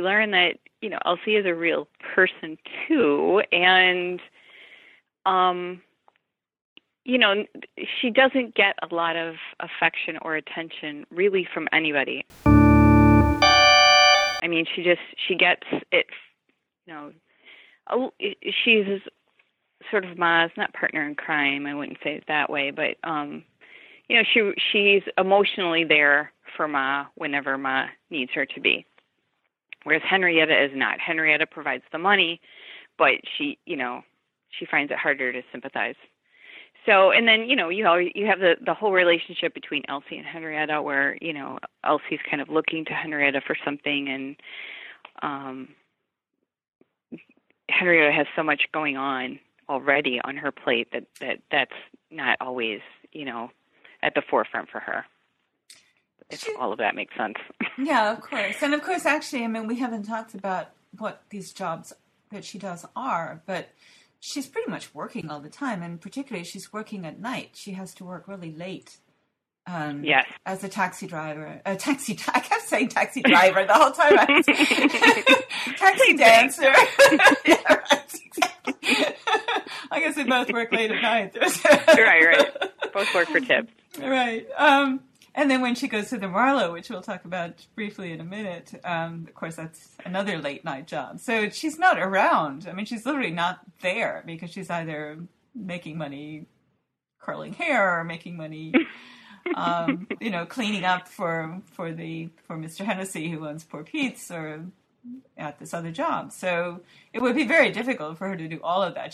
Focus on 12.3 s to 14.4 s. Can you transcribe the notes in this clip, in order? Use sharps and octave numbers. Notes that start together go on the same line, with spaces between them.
D2 A2 D4
D5 F#5 G5 D6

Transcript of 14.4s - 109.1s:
I mean, she just she gets it. You know, she's sort of Ma's not partner in crime. I wouldn't say it that way, but um, you know, she she's emotionally there for Ma whenever Ma needs her to be. Whereas Henrietta is not. Henrietta provides the money, but she, you know, she finds it harder to sympathize so and then you know you always, you have the the whole relationship between Elsie and Henrietta where you know Elsie's kind of looking to Henrietta for something and um Henrietta has so much going on already on her plate that that that's not always you know at the forefront for her. If she, all of that makes sense. Yeah of course. And of course actually i mean we haven't talked about what these jobs that she does are but she's pretty much working all the time, and particularly she's working at night. She has to work really late. Um, yes. As a taxi driver, a taxi. I kept saying taxi driver the whole time. I was, taxi dancer. yeah, right, exactly. I guess they both work late at night. right, right. Both work for tips. Right. Um, and then when she goes to the Marlowe, which we'll talk about briefly in a minute, um, of course, that's another late night job. So she's not around. I mean, she's literally not there because she's either making money curling hair or making money, um, you know, cleaning up for for the for Mr. Hennessy who owns Poor Pete's or at this other job. So it would be very difficult for her to do all of that.